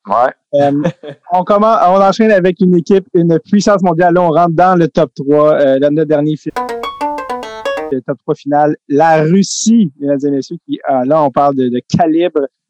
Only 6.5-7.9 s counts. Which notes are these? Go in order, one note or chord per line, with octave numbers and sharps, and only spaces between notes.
B3
A#3
C#6
D4
C5
B3
A3
C#5
D#3